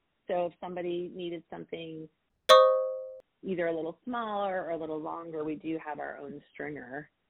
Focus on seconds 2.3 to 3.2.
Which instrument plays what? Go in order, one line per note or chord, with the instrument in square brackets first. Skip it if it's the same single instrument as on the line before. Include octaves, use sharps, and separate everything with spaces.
[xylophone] C5 D#5 C#6 D#6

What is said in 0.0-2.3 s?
So if somebody needed something